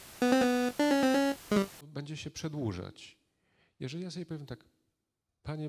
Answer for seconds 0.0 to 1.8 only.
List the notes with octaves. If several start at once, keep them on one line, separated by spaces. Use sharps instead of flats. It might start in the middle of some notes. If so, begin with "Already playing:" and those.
B3
C4
B3
D4
C#4
C4
C#4
G#3
G3